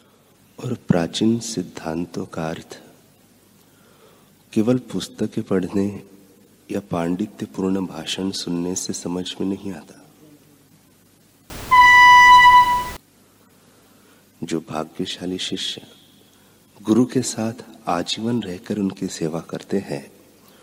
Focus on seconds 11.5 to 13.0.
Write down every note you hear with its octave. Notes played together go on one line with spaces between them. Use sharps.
B5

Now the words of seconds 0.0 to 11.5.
और प्राचीन सिद्धांतों का अर्थ। केवल पुस्तकें पढ़ने या पांडित्यपूर्ण भाषण सुनने से समझ में नहीं आता।